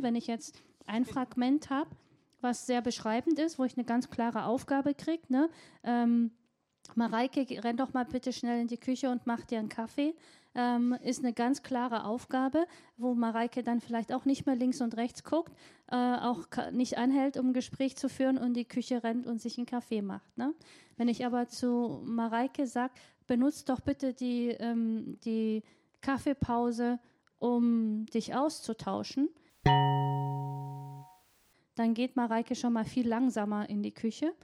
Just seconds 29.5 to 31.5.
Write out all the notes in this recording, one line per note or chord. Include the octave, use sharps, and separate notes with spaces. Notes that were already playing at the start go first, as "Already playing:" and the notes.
C#3 F#5 A#5 F#7